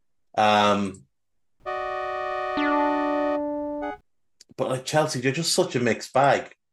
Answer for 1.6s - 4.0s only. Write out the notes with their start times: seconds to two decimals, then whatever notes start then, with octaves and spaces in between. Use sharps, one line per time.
1.66 F#4 D5 D#5
2.57 D4
3.82 G#4 F#5